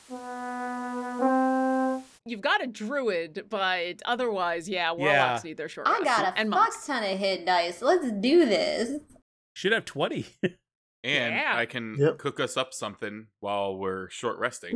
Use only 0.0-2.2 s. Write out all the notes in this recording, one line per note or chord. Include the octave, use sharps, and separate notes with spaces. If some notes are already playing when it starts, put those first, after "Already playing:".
B3
C4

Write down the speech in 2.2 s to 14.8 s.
You've got a druid, but otherwise, yeah, warlocks Yeah. need their short I rest. got a and fuck monks. ton of hit dice. Let's do this. Should have twenty. And Yeah. I can Yep. cook us up something while we're short resting.